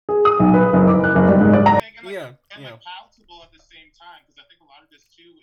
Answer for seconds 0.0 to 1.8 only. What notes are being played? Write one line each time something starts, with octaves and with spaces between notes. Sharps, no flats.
G#4
D#6
B1
B4
F#1
D6
F#6
F#1
G3
G#2
D5
A#5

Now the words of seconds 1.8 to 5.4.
saying? And like, yeah. and Yeah. like palatable at the same time, because I think a lot of this too